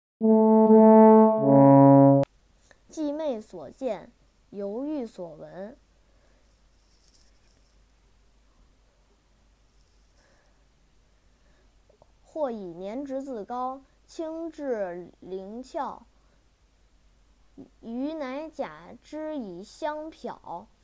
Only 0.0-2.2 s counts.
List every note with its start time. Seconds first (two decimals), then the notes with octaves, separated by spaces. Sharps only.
0.22 A3
0.68 A3
1.40 C#3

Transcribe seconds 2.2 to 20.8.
既昧所见，犹豫所闻。或以年值自高，轻质灵窍。余乃假之以香漂，